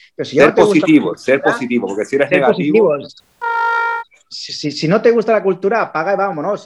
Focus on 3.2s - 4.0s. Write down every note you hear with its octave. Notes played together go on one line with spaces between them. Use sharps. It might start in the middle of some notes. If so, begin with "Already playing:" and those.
A#4